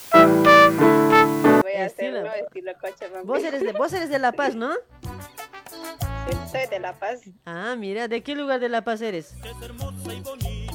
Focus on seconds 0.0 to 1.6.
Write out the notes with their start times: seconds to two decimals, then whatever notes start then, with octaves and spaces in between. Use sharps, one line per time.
0.13 A2 E3 G3 E5
0.46 D5
0.78 D3 A3 E4
1.11 A4
1.44 B2 A3 D4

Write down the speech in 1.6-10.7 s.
voy a Estilo. hacer, no estilo Cochabamba. Vos eres de, vos eres de La Paz, ¿no? Sí, soy de La Paz. Ah, mira, ¿de qué lugar de La Paz eres?